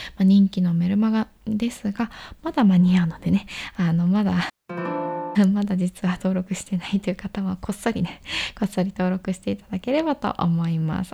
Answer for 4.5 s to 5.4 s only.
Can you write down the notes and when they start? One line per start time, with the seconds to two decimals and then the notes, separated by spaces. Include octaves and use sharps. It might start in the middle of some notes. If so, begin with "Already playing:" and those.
4.69 F3
4.77 E3
4.85 D4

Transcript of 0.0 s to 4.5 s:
まあ、人気のメルマガですがまだ間に合うのでねあのまだ